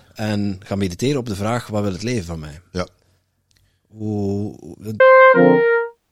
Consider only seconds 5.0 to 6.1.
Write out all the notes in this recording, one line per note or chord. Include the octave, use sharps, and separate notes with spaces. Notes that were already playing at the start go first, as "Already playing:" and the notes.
Already playing: C5
D3 F3 C4 A#4